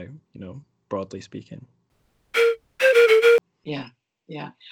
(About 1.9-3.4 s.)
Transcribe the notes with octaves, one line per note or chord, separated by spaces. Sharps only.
A#4
C5
A#4
A4
A#4